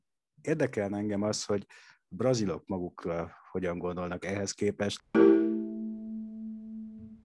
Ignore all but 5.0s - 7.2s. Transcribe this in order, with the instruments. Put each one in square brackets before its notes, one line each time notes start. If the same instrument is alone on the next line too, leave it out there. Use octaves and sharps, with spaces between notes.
[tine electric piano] A3 [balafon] E4 G4 A#4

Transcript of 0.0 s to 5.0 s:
érdekelne engem az, hogy brazilok magukra hogyan gondolnak ehhez képest?